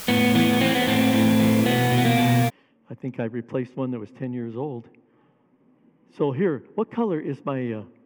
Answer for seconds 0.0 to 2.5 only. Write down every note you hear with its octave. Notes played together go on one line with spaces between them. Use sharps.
A2 B3
E3 B3
E3 C4
B3
A2 C4
A2
E3
B2 B3
B2
B3
A#3
B2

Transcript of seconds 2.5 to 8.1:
I think I replaced one that was 10 years old. So here, what color is my, uh,